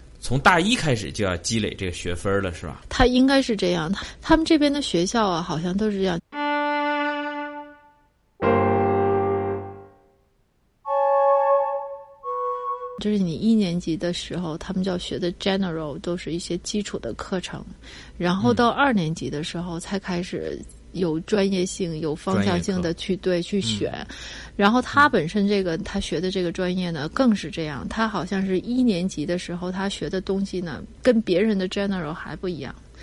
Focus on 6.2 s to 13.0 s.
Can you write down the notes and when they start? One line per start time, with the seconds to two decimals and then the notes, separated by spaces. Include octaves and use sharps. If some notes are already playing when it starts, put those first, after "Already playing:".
6.34 D4
8.42 G1 A#3 G4 C5
10.86 C#5 G#5 A5 C#6
12.23 B4 C#6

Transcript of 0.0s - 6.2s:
从大一开始就要积累这个学分了，是吧？他应该是这样。他他们这边的学校啊，好像都是这样。